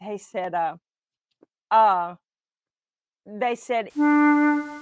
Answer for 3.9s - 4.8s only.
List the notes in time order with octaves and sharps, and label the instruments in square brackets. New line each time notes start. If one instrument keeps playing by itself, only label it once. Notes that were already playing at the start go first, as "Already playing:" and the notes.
[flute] D4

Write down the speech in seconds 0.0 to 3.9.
they said, uh uh they said,